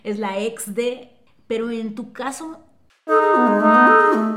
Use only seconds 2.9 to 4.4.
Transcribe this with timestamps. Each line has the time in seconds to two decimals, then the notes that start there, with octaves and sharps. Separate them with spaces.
3.09 D#4 A4
3.21 G#4
3.35 B3
3.47 G#3
3.61 A3 D#4
3.74 B3
3.87 A4
4.00 G#4
4.13 A3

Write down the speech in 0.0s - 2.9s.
Es la ex de, pero en tu caso